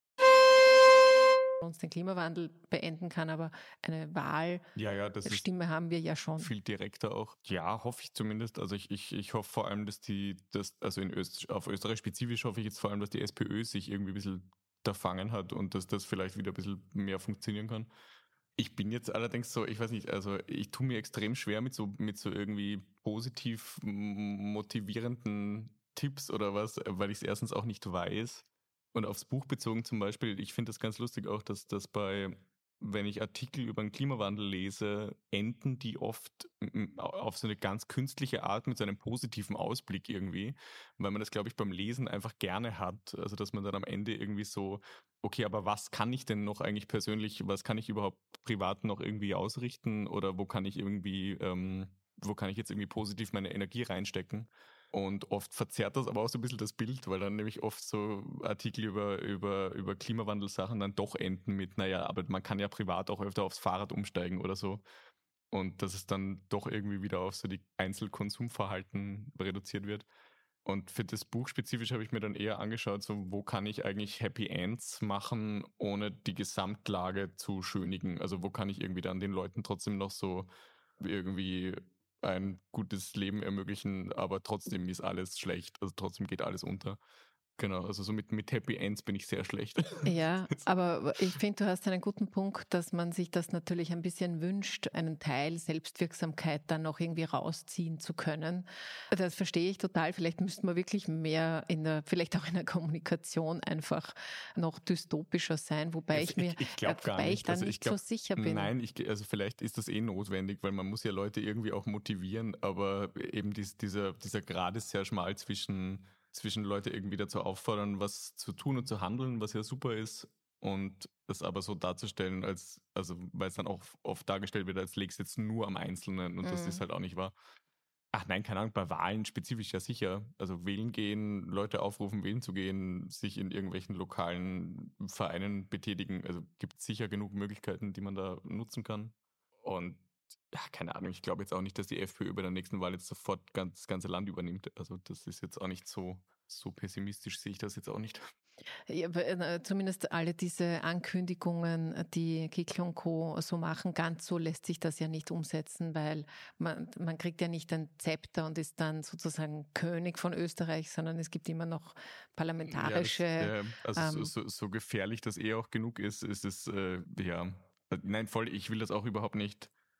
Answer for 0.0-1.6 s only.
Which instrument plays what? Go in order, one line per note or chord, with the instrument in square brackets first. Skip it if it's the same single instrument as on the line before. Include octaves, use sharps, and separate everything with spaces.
[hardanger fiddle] C5 C6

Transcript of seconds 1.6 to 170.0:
uns den Klimawandel beenden kann, aber eine Wahl, ja, ja, das Stimme haben wir ja schon. Viel direkter auch. Ja, hoffe ich zumindest. Also ich, ich, ich hoffe vor allem, dass die, dass, also in Öst, auf Österreich spezifisch hoffe ich jetzt vor allem, dass die SPÖ sich irgendwie ein bisschen fangen hat und dass das vielleicht wieder ein bisschen mehr funktionieren kann. Ich bin jetzt allerdings so, ich weiß nicht, also ich tue mir extrem schwer mit so, mit so irgendwie positiv motivierenden Tipps oder was, weil ich es erstens auch nicht weiß. Und aufs Buch bezogen zum Beispiel, ich finde das ganz lustig auch, dass das bei wenn ich Artikel über den Klimawandel lese, enden die oft auf so eine ganz künstliche Art mit so einem positiven Ausblick irgendwie, weil man das, glaube ich, beim Lesen einfach gerne hat. Also, dass man dann am Ende irgendwie so, okay, aber was kann ich denn noch eigentlich persönlich, was kann ich überhaupt privat noch irgendwie ausrichten oder wo kann ich irgendwie, ähm, wo kann ich jetzt irgendwie positiv meine Energie reinstecken? Und oft verzerrt das aber auch so ein bisschen das Bild, weil dann nämlich oft so Artikel über, über, über Klimawandelsachen dann doch enden mit, naja, aber man kann ja privat auch öfter aufs Fahrrad umsteigen oder so. Und dass es dann doch irgendwie wieder auf so die Einzelkonsumverhalten reduziert wird. Und für das Buch spezifisch habe ich mir dann eher angeschaut, so wo kann ich eigentlich Happy Ends machen, ohne die Gesamtlage zu schönigen. Also wo kann ich irgendwie dann den Leuten trotzdem noch so irgendwie ein gutes Leben ermöglichen, aber trotzdem ist alles schlecht. Also trotzdem geht alles unter. Genau, also so mit, mit Happy Ends bin ich sehr schlecht. Ja, aber ich finde, du hast einen guten Punkt, dass man sich das natürlich ein bisschen wünscht, einen Teil Selbstwirksamkeit dann noch irgendwie rausziehen zu können. Das verstehe ich total. Vielleicht müssten wir wirklich mehr in der, vielleicht auch in der Kommunikation einfach noch dystopischer sein, wobei ich, ich mir, ich, ich wobei ich dann also nicht glaub, so sicher bin. Nein, ich, also vielleicht ist das eh notwendig, weil man muss ja Leute irgendwie auch motivieren, aber eben dies, dieser, dieser Grad ist sehr schmal zwischen zwischen Leute irgendwie dazu auffordern, was zu tun und zu handeln, was ja super ist, und das aber so darzustellen, als, also weil es dann auch oft dargestellt wird, als legst jetzt nur am Einzelnen und mhm. das ist halt auch nicht wahr. Ach nein, keine Ahnung, bei Wahlen spezifisch ja sicher. Also wählen gehen, Leute aufrufen, wählen zu gehen, sich in irgendwelchen lokalen Vereinen betätigen. Also gibt es sicher genug Möglichkeiten, die man da nutzen kann. Und keine Ahnung, ich glaube jetzt auch nicht, dass die FPÖ bei der nächsten Wahl jetzt sofort ganz, das ganze Land übernimmt. Also das ist jetzt auch nicht so, so pessimistisch sehe ich das jetzt auch nicht. Ja, äh, zumindest alle diese Ankündigungen, die Kickel und Co. so machen, ganz so lässt sich das ja nicht umsetzen, weil man, man kriegt ja nicht ein Zepter und ist dann sozusagen König von Österreich, sondern es gibt immer noch parlamentarische. Ja, das, äh, also ähm, so, so, gefährlich das eh auch genug ist, ist es, äh, ja, nein, voll, ich will das auch überhaupt nicht